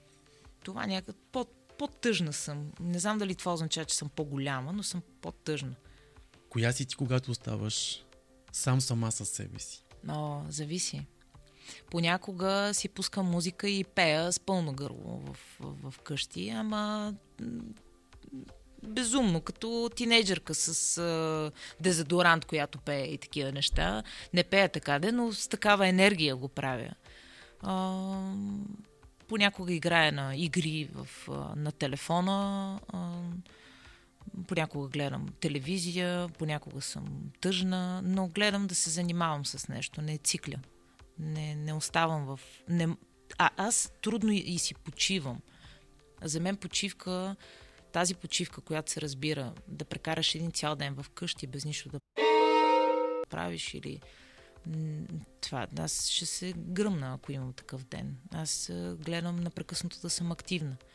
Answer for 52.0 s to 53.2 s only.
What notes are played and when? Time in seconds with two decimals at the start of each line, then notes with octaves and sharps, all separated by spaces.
52.17 D#4 A4
52.40 B4
52.63 C5
52.87 B4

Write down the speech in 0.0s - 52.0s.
Това някак по, по-тъжна съм. Не знам дали това означава, че съм по-голяма, но съм по-тъжна. Коя си ти, когато оставаш сам сама със себе си? Но зависи. Понякога си пускам музика и пея с пълно гърло в, в, в къщи, ама безумно, като тинейджърка с а, дезодорант, която пее и такива неща. Не пея така, де, но с такава енергия го правя. А, понякога играя на игри в, на телефона. А, понякога гледам телевизия, понякога съм тъжна, но гледам да се занимавам с нещо, не цикля. Не, не оставам в... Не, а аз трудно и, си почивам. За мен почивка, тази почивка, която се разбира, да прекараш един цял ден в къщи без нищо да